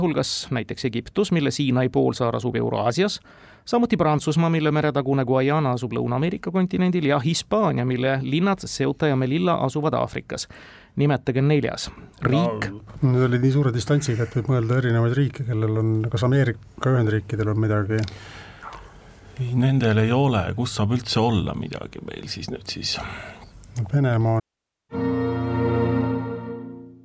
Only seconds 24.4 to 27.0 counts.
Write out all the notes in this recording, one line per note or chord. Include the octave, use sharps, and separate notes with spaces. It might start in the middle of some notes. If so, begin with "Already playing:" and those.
F2 A#2 A#4